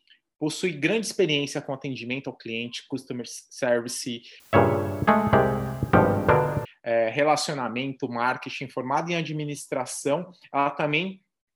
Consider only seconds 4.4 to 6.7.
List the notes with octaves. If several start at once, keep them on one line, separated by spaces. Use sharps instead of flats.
G2 A#2 C#3 C#5 E5
G#3 A3 G#4
C2 C3 G#3 G4 D5
G#1 G2 B2 F3 G4
B2 D3 D4 F4 A#4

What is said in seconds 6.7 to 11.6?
é, relacionamento, marketing, formada em administração. Ela também